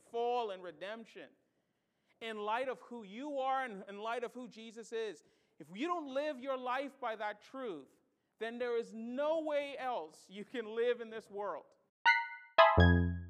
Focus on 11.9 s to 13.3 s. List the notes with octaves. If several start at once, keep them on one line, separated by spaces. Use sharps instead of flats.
A#5 F#6 B6 C7
E5 G#5 A5 B5 C6 D#6
F2 G#6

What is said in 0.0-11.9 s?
fall, and redemption, in light of who you are and in light of who Jesus is, if you don't live your life by that truth, then there is no way else you can live in this world.